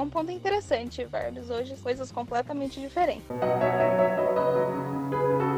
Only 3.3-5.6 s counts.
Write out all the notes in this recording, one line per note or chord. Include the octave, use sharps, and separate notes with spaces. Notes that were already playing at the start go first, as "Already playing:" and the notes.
Already playing: B2
F#3 D#5 F#5
F#3 C#5 E5
F#3 C#5 E5
F#3 C#5 E5
F#3 B4 D#5
C#3 B4 D#5
F#3
C#3
C#3
C#3 G#4 B4
C#3
F#4 A4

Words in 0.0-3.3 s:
um ponto interessante. Vermes hoje coisas completamente diferentes.